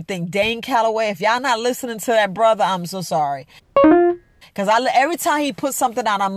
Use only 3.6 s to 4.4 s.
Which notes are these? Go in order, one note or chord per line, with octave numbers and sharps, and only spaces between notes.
C#5
D#4
F4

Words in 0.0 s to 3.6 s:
think. Dane Calloway, if y'all not listening to that brother, I'm so sorry.